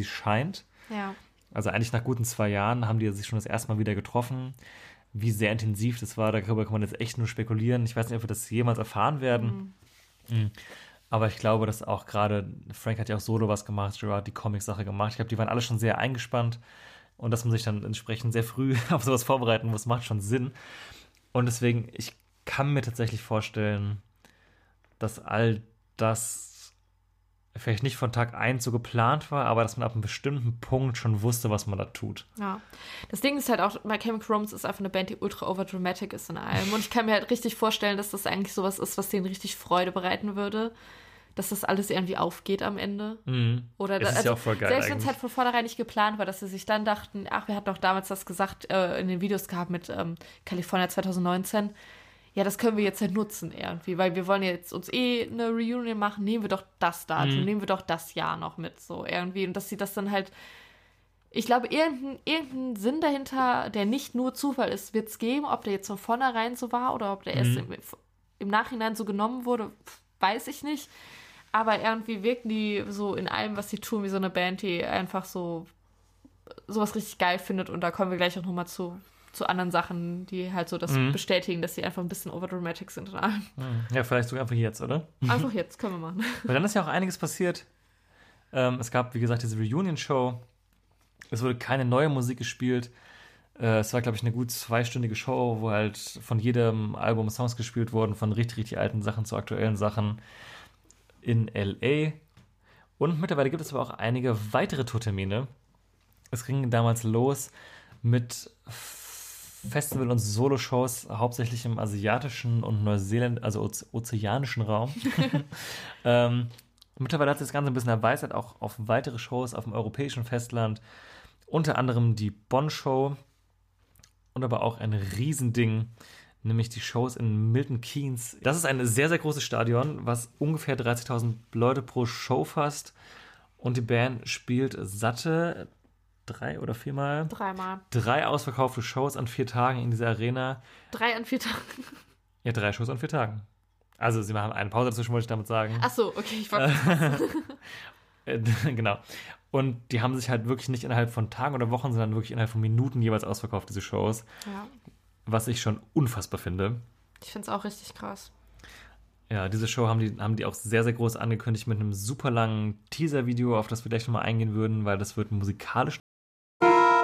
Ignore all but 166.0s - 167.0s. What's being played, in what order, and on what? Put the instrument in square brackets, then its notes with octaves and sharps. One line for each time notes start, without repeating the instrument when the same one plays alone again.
[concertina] E4 A#4 [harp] F4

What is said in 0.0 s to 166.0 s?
scheint. Ja. Also eigentlich nach guten zwei Jahren haben die sich schon das erste Mal wieder getroffen. Wie sehr intensiv das war, darüber kann man jetzt echt nur spekulieren. Ich weiß nicht, ob wir das jemals erfahren werden. Mhm. Aber ich glaube, dass auch gerade, Frank hat ja auch solo was gemacht, Gerard die Comic-Sache gemacht. Ich glaube, die waren alle schon sehr eingespannt. Und dass man sich dann entsprechend sehr früh auf sowas vorbereiten muss, macht schon Sinn. Und deswegen, ich kann mir tatsächlich vorstellen, dass all das vielleicht nicht von Tag 1 so geplant war, aber dass man ab einem bestimmten Punkt schon wusste, was man da tut. Ja. Das Ding ist halt auch, My Chemical Romance ist einfach eine Band, die ultra overdramatic ist in allem. Und ich kann mir halt richtig vorstellen, dass das eigentlich sowas ist, was denen richtig Freude bereiten würde. Dass das alles irgendwie aufgeht am Ende. Oder Es da, ist ja auch voll geil Selbst wenn es halt von vornherein nicht geplant war, dass sie sich dann dachten, ach, wir hatten doch damals das gesagt äh, in den Videos gehabt mit ähm, California 2019. Ja, das können wir jetzt halt nutzen irgendwie, weil wir wollen jetzt uns eh eine Reunion machen, nehmen wir doch das Datum, Mhm. nehmen wir doch das Jahr noch mit, so irgendwie. Und dass sie das dann halt ich glaube, irgendeinen irgendein Sinn dahinter, der nicht nur Zufall ist, wird es geben. Ob der jetzt von vornherein so war oder ob der erst im, im Nachhinein so genommen wurde, weiß ich nicht. Aber irgendwie wirken die so in allem, was sie tun, wie so eine Band, die einfach so sowas richtig geil findet. Und da kommen wir gleich auch nochmal zu, zu anderen Sachen, die halt so das bestätigen, dass sie einfach ein bisschen overdramatic sind. in allem. Ja, vielleicht sogar einfach jetzt, oder? Einfach jetzt, können wir machen. Weil dann ist ja auch einiges passiert. Ähm, es gab, wie gesagt, diese Reunion-Show. Es wurde keine neue Musik gespielt. Äh, es war, glaube ich, eine gut zweistündige Show, wo halt von jedem Album Songs gespielt wurden, von richtig, richtig alten Sachen zu aktuellen Sachen in L.A. Und mittlerweile gibt es aber auch einige weitere Tourtermine. Es ging damals los mit Festival- und Solo-Shows, hauptsächlich im asiatischen und Neuseeland, also oze- ozeanischen Raum. ähm, mittlerweile hat sich das Ganze ein bisschen erweitert, auch auf weitere Shows auf dem europäischen Festland. Unter anderem die Bonn-Show und aber auch ein Riesending, nämlich die Shows in Milton Keynes. Das ist ein sehr, sehr großes Stadion, was ungefähr 30.000 Leute pro Show fasst. Und die Band spielt satte drei oder viermal Dreimal. drei ausverkaufte Shows an vier Tagen in dieser Arena. Drei an vier Tagen. Ja, drei Shows an vier Tagen. Also, sie machen eine Pause dazwischen, wollte ich damit sagen. Ach so, okay, ich wollte. Äh, genau. Und die haben sich halt wirklich nicht innerhalb von Tagen oder Wochen, sondern wirklich innerhalb von Minuten jeweils ausverkauft, diese Shows. Ja. Was ich schon unfassbar finde. Ich finde es auch richtig krass. Ja, diese Show haben die, haben die auch sehr, sehr groß angekündigt mit einem super langen Teaser-Video, auf das wir gleich nochmal eingehen würden, weil das wird musikalisch